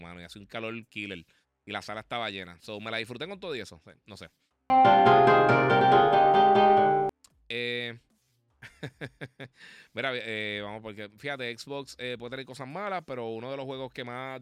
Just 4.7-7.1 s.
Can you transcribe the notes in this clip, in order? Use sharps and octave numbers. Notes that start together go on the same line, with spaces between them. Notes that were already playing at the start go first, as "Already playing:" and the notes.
Already playing: C4
G3 D4 F4
C3 F4 G#4
D#3 G#4 C5
C3 A#4 D5
G3 G4 A#4
G4
D3 F4 G#4
D3 D#4 G4
G#3 D#4 G4
G#3 D#4 G4
D3